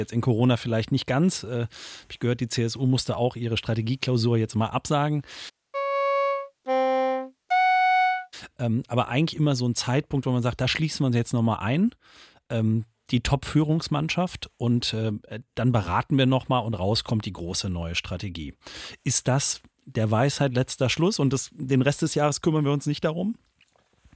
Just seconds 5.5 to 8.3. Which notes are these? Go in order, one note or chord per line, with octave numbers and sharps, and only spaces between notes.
C#5
C4
F#5